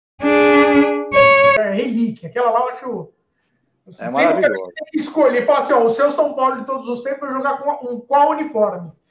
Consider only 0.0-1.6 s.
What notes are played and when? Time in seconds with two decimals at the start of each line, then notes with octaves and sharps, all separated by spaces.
0.23 D4 G#4
1.14 C#5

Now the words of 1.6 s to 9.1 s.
a relíquia. Aquela lá eu acho. É maravilhoso. Você tem que escolher, fala assim: ó, o seu São Paulo de todos os tempos, eu jogar com um, qual uniforme?